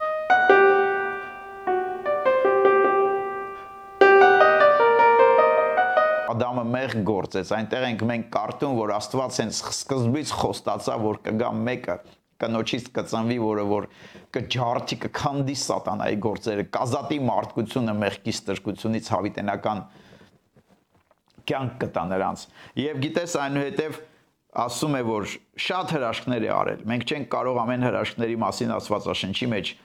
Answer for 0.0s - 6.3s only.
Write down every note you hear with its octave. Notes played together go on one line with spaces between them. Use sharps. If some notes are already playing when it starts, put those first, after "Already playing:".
Already playing: D#5
F#5
G4
F#4
D5
C5
G4
G4
G4
G4
F#5
D#5
D5
A#4
A#4
C5
D#5
D#5
F#5
D#5